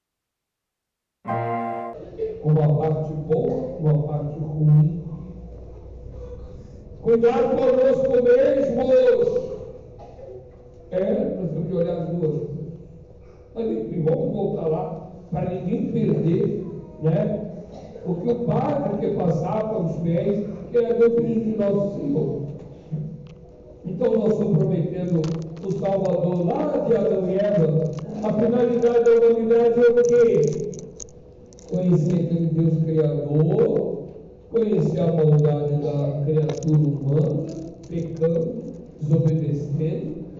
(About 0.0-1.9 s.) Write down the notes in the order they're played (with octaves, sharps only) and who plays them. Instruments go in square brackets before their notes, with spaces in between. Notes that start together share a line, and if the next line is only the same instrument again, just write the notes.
[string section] A#2 [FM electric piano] D#5 G5 C6 [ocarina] F5